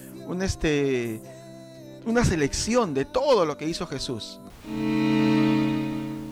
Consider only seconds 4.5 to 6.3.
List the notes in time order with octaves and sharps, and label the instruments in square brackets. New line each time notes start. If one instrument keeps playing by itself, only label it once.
[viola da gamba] C#3 A3 D#4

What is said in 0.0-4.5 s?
un este una selección de todo lo que hizo Jesús.